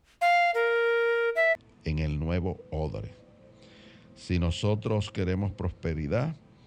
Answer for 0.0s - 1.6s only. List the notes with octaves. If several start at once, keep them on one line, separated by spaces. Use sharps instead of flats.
F5
A#4
E5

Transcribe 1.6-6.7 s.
en el nuevo odre. Si nosotros queremos prosperidad,